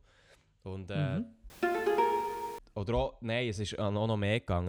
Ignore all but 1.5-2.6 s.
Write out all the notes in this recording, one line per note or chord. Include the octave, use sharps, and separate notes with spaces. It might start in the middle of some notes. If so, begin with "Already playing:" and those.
F4
A4
G#4
A#4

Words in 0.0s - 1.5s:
ich. Und, äh, Mhm.